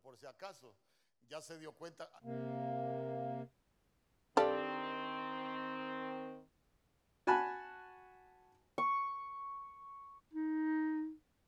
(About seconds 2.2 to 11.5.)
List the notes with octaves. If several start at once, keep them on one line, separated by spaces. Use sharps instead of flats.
C3 A#3
D#3 C4 D4 G4 A4 D5 F5
F#4 G#5 A5 B5 F#6
C#6
D#4